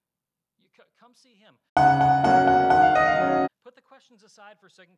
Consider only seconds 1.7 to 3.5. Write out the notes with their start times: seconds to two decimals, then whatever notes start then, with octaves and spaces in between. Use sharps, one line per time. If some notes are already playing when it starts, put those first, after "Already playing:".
1.77 C#3 F#5
2.01 F#5
2.23 F#3 A#3 C#4 F#5
2.47 F#5
2.70 D#3 F#5
2.82 F5
2.95 D#5
3.07 F5
3.17 F#3 C#4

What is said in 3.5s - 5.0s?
Put the questions aside for a second.